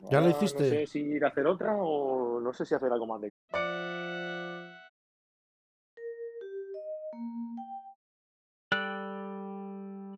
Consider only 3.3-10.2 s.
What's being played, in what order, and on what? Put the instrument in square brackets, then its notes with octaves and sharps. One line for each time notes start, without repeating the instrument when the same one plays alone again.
[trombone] F3 [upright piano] D5 D6 C#7 [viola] E5 F#5
[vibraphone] A#4
G4
D#5
A#3
G5
[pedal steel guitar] G3 A4 D5 G5 F#6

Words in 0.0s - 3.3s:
¿Ya la hiciste? No sé si ir a hacer otra o no sé si hacer algo más de